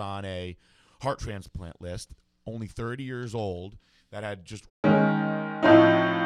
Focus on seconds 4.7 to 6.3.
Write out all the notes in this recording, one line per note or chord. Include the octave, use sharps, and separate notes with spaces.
D#3 G#3 C#4
A2 F3 A3 C4 D#4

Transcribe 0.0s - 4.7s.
on a heart transplant list, only 30 years old, that had just